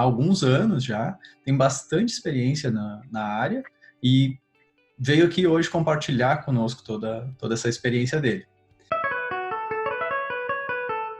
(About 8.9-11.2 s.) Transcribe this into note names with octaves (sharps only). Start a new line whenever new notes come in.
E5
C#5
B4
F#4
A4
A4
C#5
B4
E5
C#5
B4
C#5
B4
A4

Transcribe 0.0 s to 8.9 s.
alguns anos já, tem bastante experiência na, na área e veio aqui hoje compartilhar conosco toda, toda essa experiência dele.